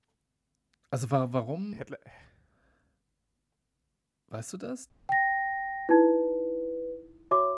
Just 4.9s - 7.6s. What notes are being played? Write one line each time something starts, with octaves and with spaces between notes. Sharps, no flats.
G5 A#6
D#4 E4 B4
F#4 C#5 E5 D6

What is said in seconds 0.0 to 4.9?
Also warum? Headline. Weißt du das?